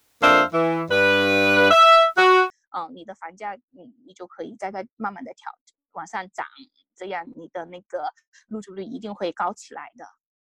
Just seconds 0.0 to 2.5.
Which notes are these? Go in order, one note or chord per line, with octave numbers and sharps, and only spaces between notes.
F2 A#3 D4 C5 E5 F5
E3
G2 B4
E5
F#4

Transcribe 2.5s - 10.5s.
嗯，你的房价，你你就可以再再慢慢的调往上涨，这样你的那个入住率一定会高起来的。